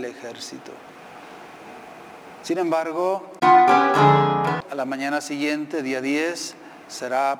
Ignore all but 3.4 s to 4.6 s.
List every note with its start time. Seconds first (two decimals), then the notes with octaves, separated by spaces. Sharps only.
3.42 B3 F4 F#5
3.68 B3 C#4 G4
3.94 F2 D3 G#3 D4 G#4
4.44 E2 B3